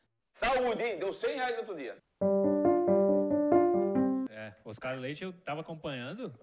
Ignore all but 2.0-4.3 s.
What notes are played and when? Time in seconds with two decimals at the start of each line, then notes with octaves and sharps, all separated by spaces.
2.21 G3
2.44 D4
2.65 F4
2.88 G3
3.08 D4
3.31 D4
3.52 F4
3.74 G3
3.95 C4